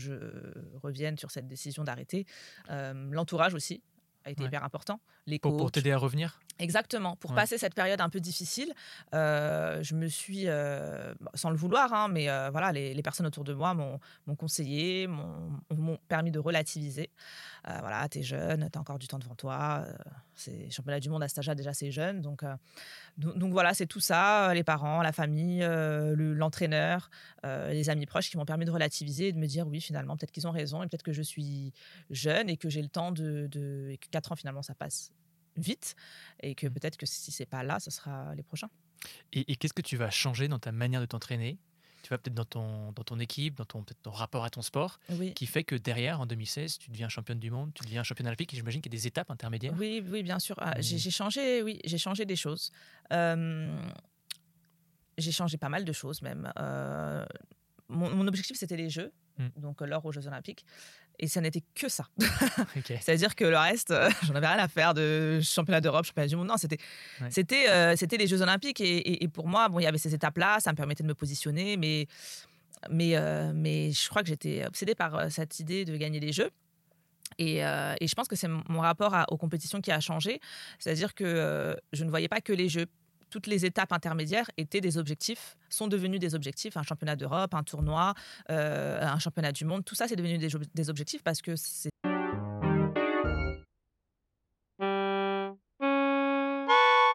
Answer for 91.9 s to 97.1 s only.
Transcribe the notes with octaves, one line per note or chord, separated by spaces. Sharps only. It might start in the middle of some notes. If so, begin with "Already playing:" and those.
F#3 D4 G4
G#2
F2 D#3 G3
D4 D#4 F#4 G#4 D5
A1 D#2 F6 C#7
G3
C#4
B4 A5 C#6